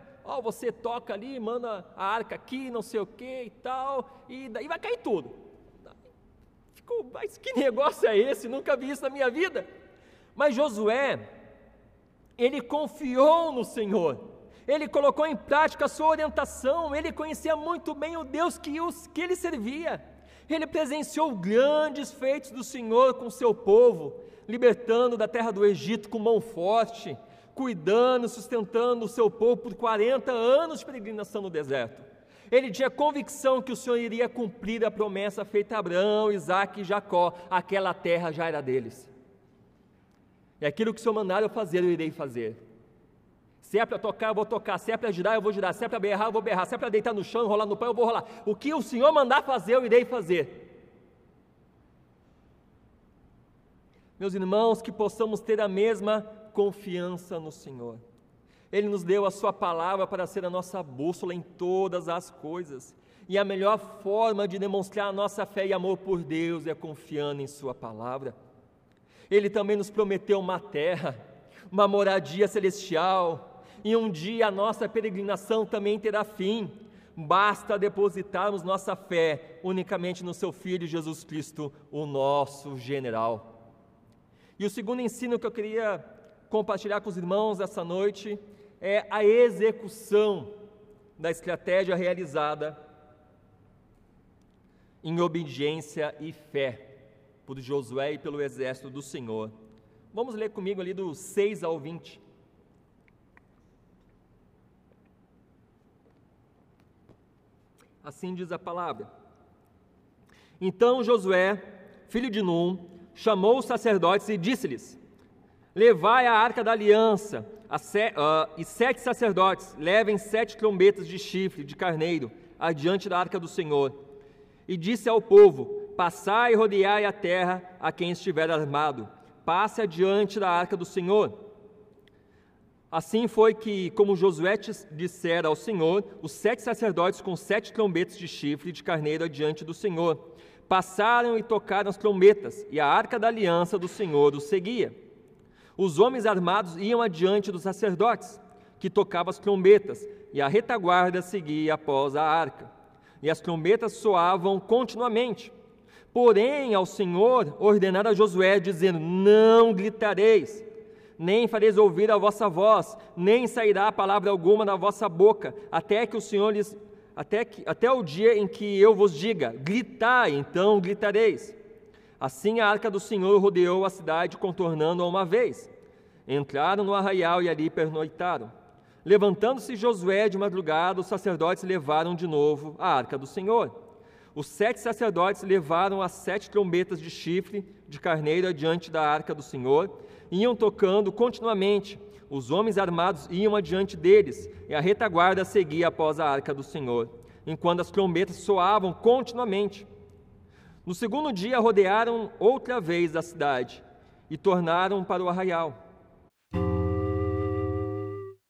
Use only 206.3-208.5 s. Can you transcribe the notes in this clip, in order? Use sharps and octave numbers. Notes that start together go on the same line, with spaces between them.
F2 G#2 G4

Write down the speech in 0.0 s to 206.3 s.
Oh, você toca ali, manda a arca aqui, não sei o que e tal, e daí vai cair tudo. Ficou, mas que negócio é esse? Nunca vi isso na minha vida. Mas Josué, ele confiou no Senhor, ele colocou em prática a sua orientação, ele conhecia muito bem o Deus que, os, que ele servia. Ele presenciou grandes feitos do Senhor com seu povo, libertando da terra do Egito com mão forte, cuidando, sustentando o seu povo por 40 anos de peregrinação no deserto. Ele tinha convicção que o Senhor iria cumprir a promessa feita a Abraão, Isaac e Jacó, aquela terra já era deles. E aquilo que o Senhor mandar eu fazer, eu irei fazer. Se é para tocar, eu vou tocar. Se é para girar, eu vou girar. Se é para berrar, eu vou berrar. Se é para deitar no chão, rolar no pão, eu vou rolar. O que o Senhor mandar fazer, eu irei fazer. Meus irmãos, que possamos ter a mesma confiança no Senhor. Ele nos deu a Sua palavra para ser a nossa bússola em todas as coisas. E a melhor forma de demonstrar a nossa fé e amor por Deus é confiando em Sua palavra. Ele também nos prometeu uma terra, uma moradia celestial, e um dia a nossa peregrinação também terá fim. Basta depositarmos nossa fé unicamente no Seu Filho Jesus Cristo, o nosso general. E o segundo ensino que eu queria compartilhar com os irmãos essa noite é a execução da estratégia realizada em obediência e fé por Josué e pelo exército do Senhor. Vamos ler comigo ali do 6 ao 20. Assim diz a palavra. Então Josué, filho de Num, chamou os sacerdotes e disse-lhes: Levai a arca da aliança, se, uh, e sete sacerdotes levem sete trombetas de chifre de carneiro adiante da arca do Senhor. E disse ao povo: Passai e rodeai a terra a quem estiver armado, passe adiante da arca do Senhor. Assim foi que, como Josué dissera ao Senhor, os sete sacerdotes com sete trombetas de chifre de carneiro adiante do Senhor passaram e tocaram as trombetas, e a arca da aliança do Senhor os seguia. Os homens armados iam adiante dos sacerdotes, que tocavam as trombetas, e a retaguarda seguia após a arca. E as trombetas soavam continuamente. Porém, ao Senhor ordenara Josué, dizendo: Não gritareis nem fareis ouvir a vossa voz, nem sairá palavra alguma da vossa boca, até que o Senhor lhes até, que, até o dia em que eu vos diga: gritai, então gritareis. Assim a arca do Senhor rodeou a cidade, contornando-a uma vez. Entraram no arraial e ali pernoitaram. Levantando-se Josué de madrugada, os sacerdotes levaram de novo a arca do Senhor. Os sete sacerdotes levaram as sete trombetas de chifre de carneiro adiante da arca do Senhor, iam tocando continuamente. Os homens armados iam adiante deles, e a retaguarda seguia após a arca do Senhor, enquanto as trombetas soavam continuamente. No segundo dia, rodearam outra vez a cidade e tornaram para o arraial.